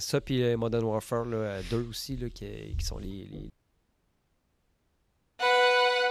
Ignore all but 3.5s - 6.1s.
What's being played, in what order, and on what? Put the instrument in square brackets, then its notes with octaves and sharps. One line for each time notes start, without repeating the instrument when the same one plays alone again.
[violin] B4 F#5